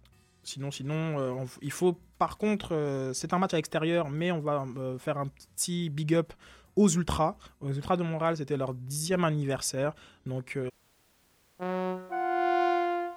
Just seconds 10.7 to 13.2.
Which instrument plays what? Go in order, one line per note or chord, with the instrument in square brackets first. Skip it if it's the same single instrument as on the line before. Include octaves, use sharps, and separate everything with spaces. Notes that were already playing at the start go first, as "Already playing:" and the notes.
[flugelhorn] F#3
[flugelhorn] F4 [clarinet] F#5